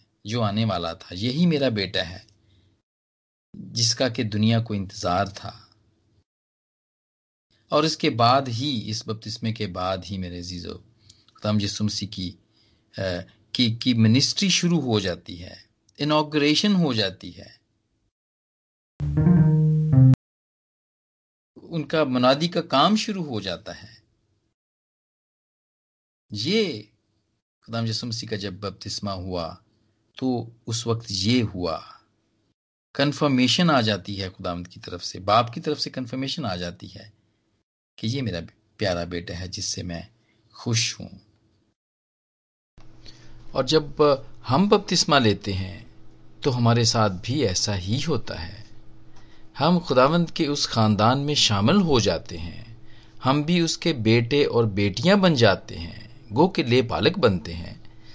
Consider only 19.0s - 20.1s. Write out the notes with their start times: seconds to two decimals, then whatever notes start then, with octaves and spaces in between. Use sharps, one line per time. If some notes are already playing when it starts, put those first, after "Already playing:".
Already playing: D2 D3
19.17 D#3
19.26 F3
19.37 D#3
19.93 C3